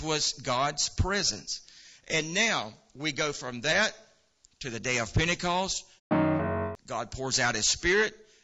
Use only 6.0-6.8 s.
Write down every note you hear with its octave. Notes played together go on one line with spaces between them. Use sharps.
F#2 D#3
F#1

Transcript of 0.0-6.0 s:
was God's presence. And now we go from that to the day of Pentecost.